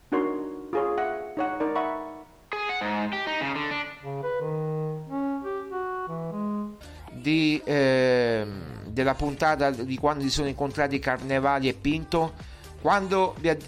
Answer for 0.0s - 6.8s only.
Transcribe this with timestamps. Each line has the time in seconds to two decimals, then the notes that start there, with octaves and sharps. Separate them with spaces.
0.12 D4 D#4 F#4 A#4 C#5 C6
0.73 F4 G#4 C#5
0.98 E5 F#5
1.37 D#4 C#5 F#5
1.60 D#4 A#4 D5
1.75 E5 F#5 B5 C#6
2.53 G#4
2.69 F#5
2.81 G#2
3.13 G4
3.27 D#4
3.41 C#3
3.55 D3
3.71 D4
4.03 C#3
4.23 B4
4.41 D#3
5.09 C#4
5.43 G4
5.70 F#4
6.08 E3
6.32 G#3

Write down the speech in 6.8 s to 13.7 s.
di, eh, della puntata di quando si sono incontrati Carnevali e Pinto? Quando